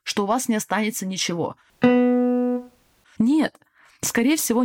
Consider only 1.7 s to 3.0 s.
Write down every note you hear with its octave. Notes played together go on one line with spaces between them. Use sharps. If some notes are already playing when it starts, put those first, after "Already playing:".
B3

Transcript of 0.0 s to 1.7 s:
что у вас не останется ничего.